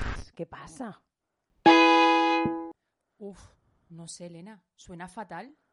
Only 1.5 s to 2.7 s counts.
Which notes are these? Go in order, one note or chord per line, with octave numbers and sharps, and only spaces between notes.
E4 G#4 B4 G#5